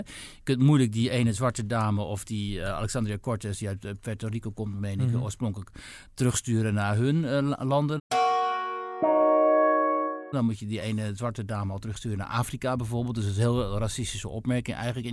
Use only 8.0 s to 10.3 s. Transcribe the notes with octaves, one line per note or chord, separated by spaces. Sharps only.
A#3 F#4
D#4 C#5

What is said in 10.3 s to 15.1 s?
Dan moet je die ene zwarte dame al terugsturen naar Afrika bijvoorbeeld. Dus dat is een heel racistische opmerking eigenlijk.